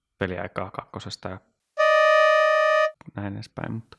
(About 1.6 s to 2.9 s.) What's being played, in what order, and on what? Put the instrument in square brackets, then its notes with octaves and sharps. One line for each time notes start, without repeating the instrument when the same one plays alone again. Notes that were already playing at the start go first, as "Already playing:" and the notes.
[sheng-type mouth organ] D5 D#5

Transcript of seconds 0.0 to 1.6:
peliaikaa kakkosesta ja